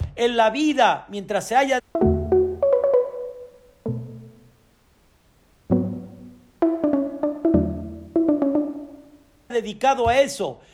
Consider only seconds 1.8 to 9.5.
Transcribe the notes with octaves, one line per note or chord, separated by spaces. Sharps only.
E4
E2 D3 A3 F#4
F#4
C#5
B4
C#5
B4
B2 A3
G#2 F#3 B3
E4
D4
C#4
D4
E4
E2 D3 F#3 A3 D4
E4
D4
C#4
D4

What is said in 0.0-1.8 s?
en la vida mientras se haya